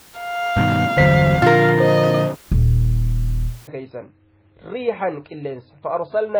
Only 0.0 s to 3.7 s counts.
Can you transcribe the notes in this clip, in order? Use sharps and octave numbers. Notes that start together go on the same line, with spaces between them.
F5
G2 B2 D#3
G1 E2 D3 F#3 C5 B6
A#2 D3 F3 F4 A#4 F6
C5 D#5
D#1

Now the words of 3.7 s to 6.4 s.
كيسا. ريحا قلينس فأرسلنا